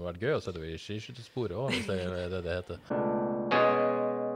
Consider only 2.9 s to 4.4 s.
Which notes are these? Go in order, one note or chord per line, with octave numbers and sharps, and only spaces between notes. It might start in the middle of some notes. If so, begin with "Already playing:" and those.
Already playing: C#2 B2 A3 D4
B2 G#3 C#4 G#4